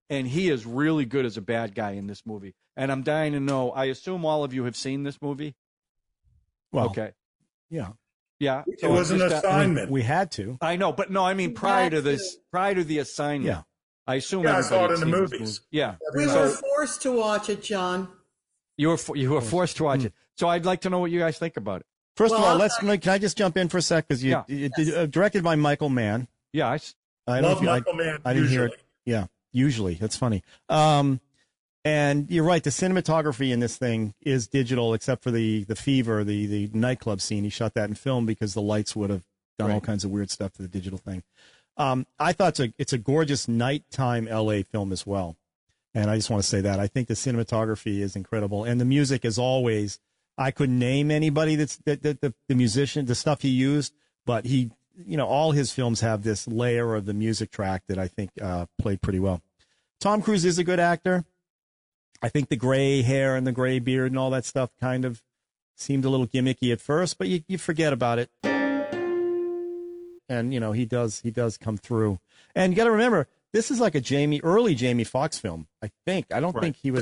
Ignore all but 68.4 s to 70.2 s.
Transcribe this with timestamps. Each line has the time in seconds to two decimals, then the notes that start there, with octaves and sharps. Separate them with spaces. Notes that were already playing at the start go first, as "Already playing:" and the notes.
68.44 C#4 D#4 G#4 C5 D5
68.92 F4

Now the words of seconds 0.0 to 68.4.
And he is really good as a bad guy in this movie. And I'm dying to know, I assume all of you have seen this movie. Well, okay. yeah. Yeah. It was an just, assignment. We had to. I know, but no, I mean prior to had this, prior to the assignment. Yeah. I assume Yeah, I saw everybody it in the seen movies. movie. Yeah. We So- were forced to watch it, John. You were you were forced to watch hmm. it. So I'd like to know what you guys think about it. First Well, of all, let's tell can I just jump in for a sec because you, Yeah. you- uh, directed by Michael Mann. Yeah, I, s- I don't Love know if Michael you, Mann, I, I didn't hear it. usually. Yeah, usually that's funny. Um, and you're right. The cinematography in this thing is digital, except for the the fever, the the nightclub scene. He shot that in film because the lights would have done all kinds of weird stuff to the digital thing. Um, I thought it's a it's a gorgeous nighttime LA film as well, and I just want to say that I think the cinematography is incredible, and the music is always. I couldn't name anybody that's that, that the, the musician, the stuff he used, but he, you know, all his films have this layer of the music track that I think uh, played pretty well. Tom Cruise is a good actor. I think the gray hair and the gray beard and all that stuff kind of seemed a little gimmicky at first, but you, you forget about it.